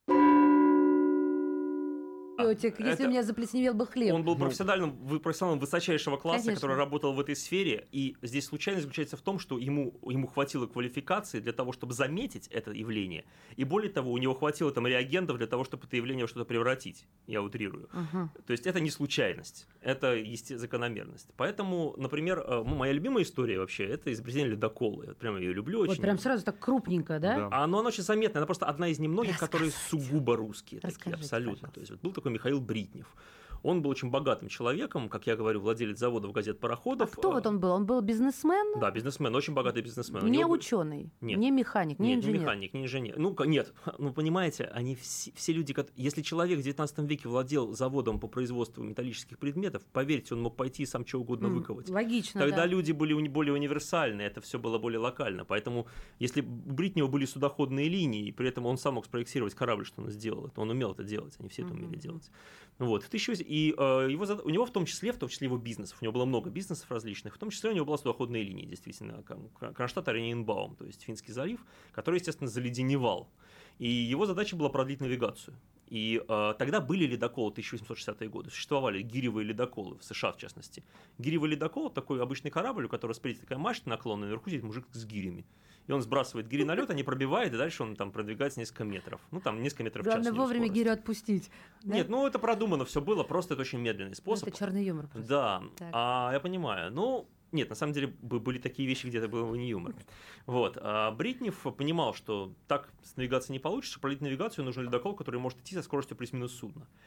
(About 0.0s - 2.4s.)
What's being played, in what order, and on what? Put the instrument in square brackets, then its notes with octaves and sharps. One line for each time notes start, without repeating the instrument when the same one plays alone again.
[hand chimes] D4 F#4 C5 B5